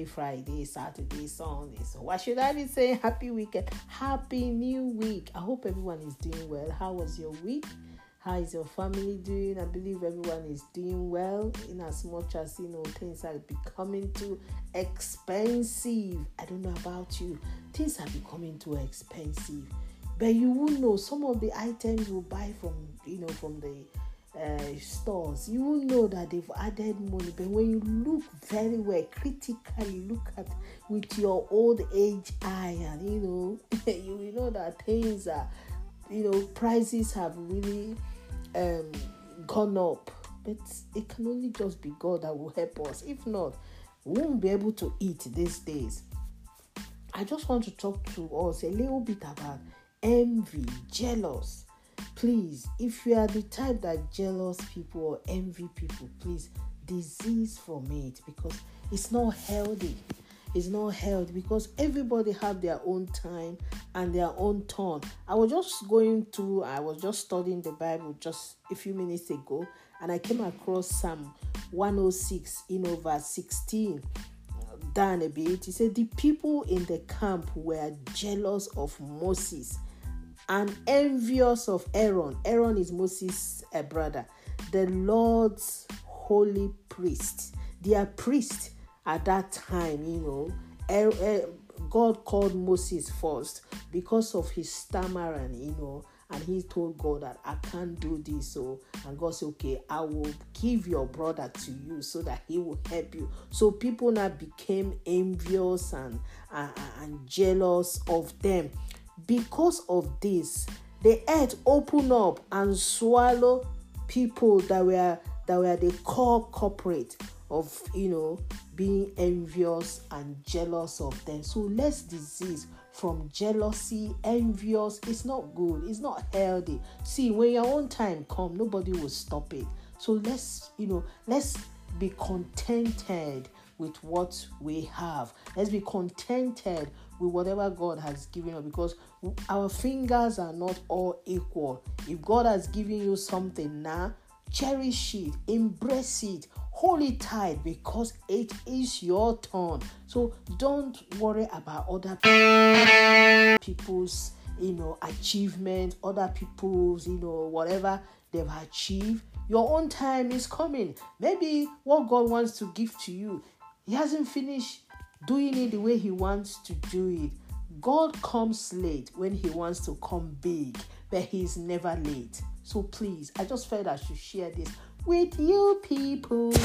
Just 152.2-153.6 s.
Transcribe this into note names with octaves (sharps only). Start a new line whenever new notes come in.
A3
A#3
A3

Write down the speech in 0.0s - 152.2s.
Friday, Saturday, Sunday. So why should I be saying happy weekend? Happy New Week. I hope everyone is doing well. How was your week? How is your family doing? I believe everyone is doing well in as much as you know things are becoming too expensive. I don't know about you, things are becoming too expensive. But you will know some of the items you buy from you know from the uh, stores, you will know that they've added money. But when you look very well, critically look at with your old age eye, and you know, you will know that things are, you know, prices have really um, gone up. But it can only just be God that will help us. If not, we won't be able to eat these days. I just want to talk to us a little bit about envy, jealous. Please, if you are the type that jealous people or envy people, please disease from it because it's not healthy is not held because everybody have their own time and their own turn. I was just going through, I was just studying the Bible just a few minutes ago, and I came across Psalm 106 in over 16 down a bit. He said, The people in the camp were jealous of Moses and envious of Aaron. Aaron is Moses' a brother, the Lord's holy priest. Their priest at that time, you know, er, er, God called Moses first because of his stammering, you know, and he told God that I can't do this. So, and God said, Okay, I will give your brother to you so that he will help you. So, people now became envious and, and, and jealous of them. Because of this, the earth opened up and swallowed people that were that were the core corporate of you know being envious and jealous of them so less disease from jealousy envious it's not good it's not healthy see when your own time come nobody will stop it so let's you know let's be contented with what we have. Let's be contented with whatever God has given us because our fingers are not all equal. If God has given you something now, cherish it, embrace it, hold it tight because it is your turn. So don't worry about other